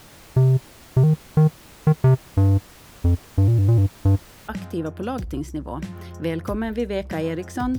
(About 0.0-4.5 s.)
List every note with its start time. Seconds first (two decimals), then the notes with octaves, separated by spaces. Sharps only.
0.36 C3
0.97 C3
1.03 D#3
1.37 D#3
1.87 D#3
2.04 C3
2.37 G2
3.04 F2
3.38 G2
3.48 A#2
3.58 G2
3.68 A#2
3.78 G2
4.05 G2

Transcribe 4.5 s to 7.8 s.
aktiva på lagtingsnivå. Välkommen Viveka Eriksson,